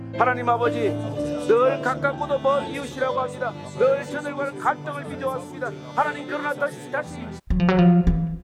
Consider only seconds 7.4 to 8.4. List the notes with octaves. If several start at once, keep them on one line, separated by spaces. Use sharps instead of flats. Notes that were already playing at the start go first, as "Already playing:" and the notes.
F#3
F3
F#3
F3
E3